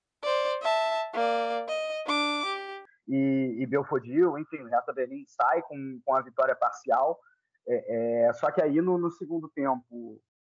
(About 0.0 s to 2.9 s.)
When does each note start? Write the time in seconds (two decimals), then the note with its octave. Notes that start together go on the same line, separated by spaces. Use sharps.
0.23 C5 D5
0.62 E5 A5
1.14 A#3 D5
1.68 D#5
2.06 D4 D6
2.46 G4